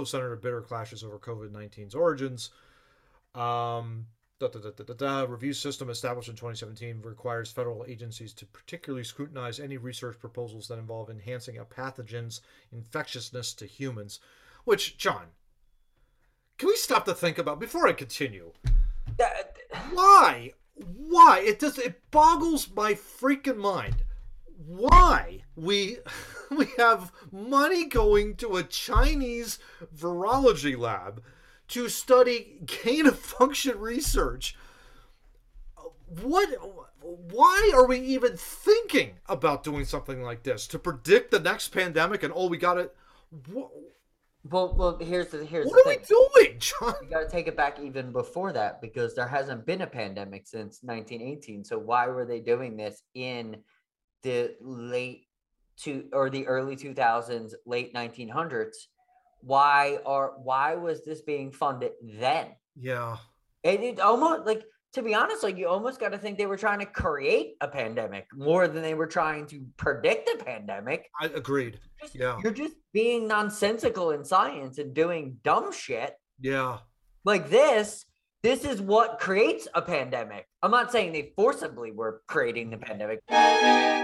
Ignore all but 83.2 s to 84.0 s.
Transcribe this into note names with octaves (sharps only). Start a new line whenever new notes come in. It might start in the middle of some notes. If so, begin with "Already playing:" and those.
A#3 D#4 F#4 A4 G#5
B3 D#4 G4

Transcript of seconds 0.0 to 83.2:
centered of bitter clashes over covid-19's origins um, da, da, da, review system established in 2017 requires federal agencies to particularly scrutinize any research proposals that involve enhancing a pathogen's infectiousness to humans which john can we stop to think about before I continue? Why? Why? It just it boggles my freaking mind. Why we we have money going to a Chinese virology lab to study gain of function research? What why are we even thinking about doing something like this to predict the next pandemic and oh we got it well, well, here's the here's what the are thing. we doing, John? You got to take it back even before that because there hasn't been a pandemic since 1918. So why were they doing this in the late to or the early 2000s, late 1900s? Why are why was this being funded then? Yeah. And it almost like to be honest, like you almost got to think they were trying to create a pandemic more than they were trying to predict a pandemic. I agreed. Just- Yeah. You're just being nonsensical in science and doing dumb shit Yeah. like this this is what creates a pandemic i'm not saying they forcibly were creating the pandemic